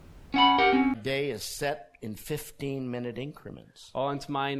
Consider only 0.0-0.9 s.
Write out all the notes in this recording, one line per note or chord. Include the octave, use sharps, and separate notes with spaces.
C#4 F#5 B5
G4 A#4 F#5
C4 C#4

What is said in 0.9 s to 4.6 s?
day is set in 15 minute increments Und mein